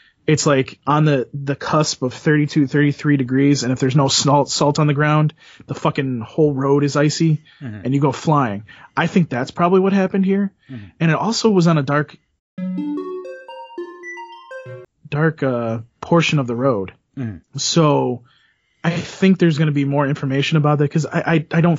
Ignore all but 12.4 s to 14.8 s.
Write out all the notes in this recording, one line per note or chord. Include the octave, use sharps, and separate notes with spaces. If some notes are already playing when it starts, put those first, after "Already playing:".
F#3
D4
F#4
C5
A#5
F4
B6
A#5
C6
C5
B2